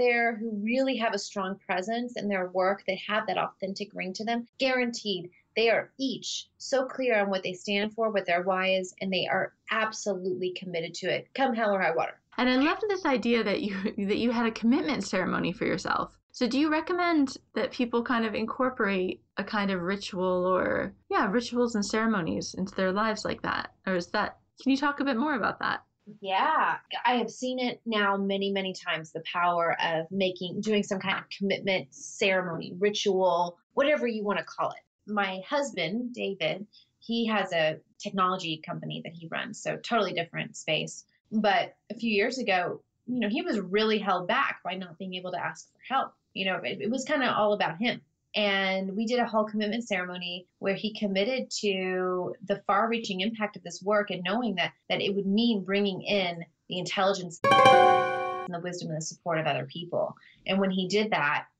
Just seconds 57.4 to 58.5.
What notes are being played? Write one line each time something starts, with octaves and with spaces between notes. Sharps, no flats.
C#5
G5
C5
G5
F#4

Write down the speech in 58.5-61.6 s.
and the wisdom and the support of other people. And when he did that,